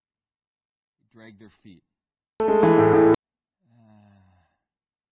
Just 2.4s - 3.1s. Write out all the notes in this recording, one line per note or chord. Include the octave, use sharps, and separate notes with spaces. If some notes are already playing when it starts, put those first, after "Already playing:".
Already playing: A3 A4
G#3
E3
A2
A2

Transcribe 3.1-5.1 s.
Uh,